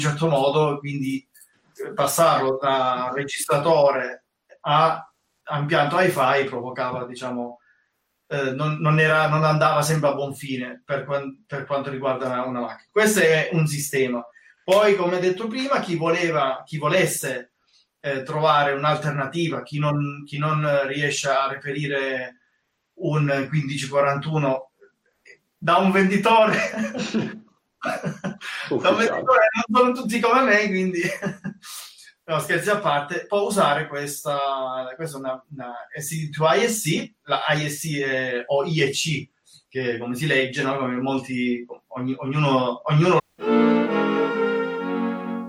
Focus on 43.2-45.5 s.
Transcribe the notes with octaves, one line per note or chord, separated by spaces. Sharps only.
F3 A#3 D4 A4
E3 G#3 C#4 A#4
F3 G#3 C4
F#3 A#3 C#4